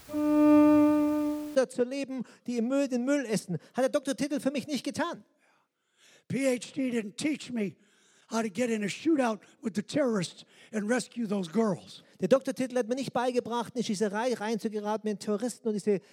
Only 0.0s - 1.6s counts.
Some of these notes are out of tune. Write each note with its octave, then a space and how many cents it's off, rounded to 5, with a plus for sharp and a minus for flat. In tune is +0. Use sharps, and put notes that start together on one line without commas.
D4 +30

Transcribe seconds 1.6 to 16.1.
dort zu leben, die im Müll den Müll essen. Hat der Doktortitel für mich nicht getan. PhD didn't teach me how to get in a shootout with the terrorists and rescue those girls. Der Doktortitel hat mir nicht beigebracht, in die Schießerei reinzugeraten mit den Terroristen und diese,